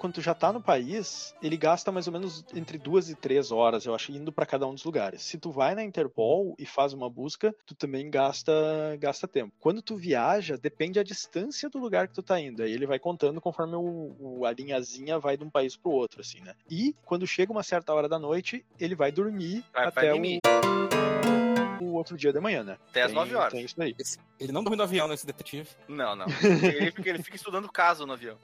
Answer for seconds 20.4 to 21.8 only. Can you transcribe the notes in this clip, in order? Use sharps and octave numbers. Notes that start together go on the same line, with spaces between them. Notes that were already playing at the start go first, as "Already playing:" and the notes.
A#3 F4 B4 D5
G3 F4
E2 D3 G3 G#4 D#5
A#3 B4
G3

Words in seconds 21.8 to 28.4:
o outro dia de manhã, né? Até às Tem- nove horas. Tem isso aí. Esse- ele não dorme no avião, nesse detetive. Não, não. Ele fica, ele fica estudando caso no avião.